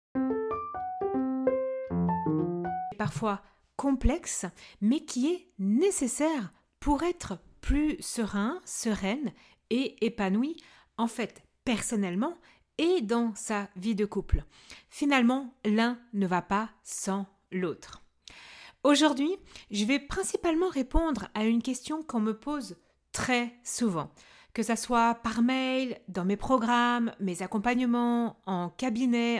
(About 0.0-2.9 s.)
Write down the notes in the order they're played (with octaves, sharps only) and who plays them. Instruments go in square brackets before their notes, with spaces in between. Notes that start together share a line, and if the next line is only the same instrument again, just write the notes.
[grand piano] C4
A4
D6
F#5
G4
C4
C5
F2
A5
D#3
F3
F#5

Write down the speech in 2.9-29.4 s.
parfois complexe, mais qui est nécessaire pour être plus serein, sereine et épanoui, en fait, personnellement et dans sa vie de couple. Finalement, l'un ne va pas sans l'autre. Aujourd'hui, je vais principalement répondre à une question qu'on me pose très souvent, que ce soit par mail, dans mes programmes, mes accompagnements, en cabinet,